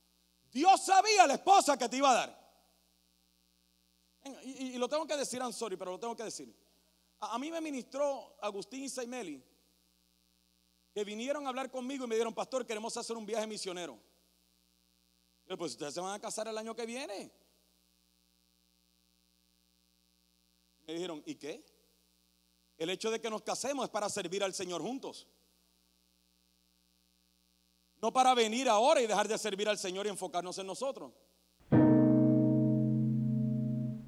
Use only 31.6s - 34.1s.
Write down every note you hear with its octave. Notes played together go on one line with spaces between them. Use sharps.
C3 A3 B3 D#4 A4 A#4